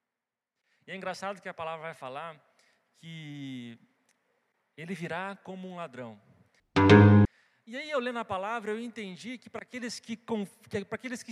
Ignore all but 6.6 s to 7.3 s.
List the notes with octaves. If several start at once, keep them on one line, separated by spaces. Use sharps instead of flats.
G2
G#2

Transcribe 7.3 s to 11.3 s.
E aí eu lendo a palavra, eu entendi que para aqueles que, para aqueles que